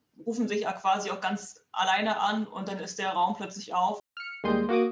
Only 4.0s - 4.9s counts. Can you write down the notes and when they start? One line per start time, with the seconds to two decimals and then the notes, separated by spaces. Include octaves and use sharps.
4.17 F6 C#7
4.44 D#2 G3 G#3 C6 D#6 G6
4.69 A#3 F#4 D6 D#6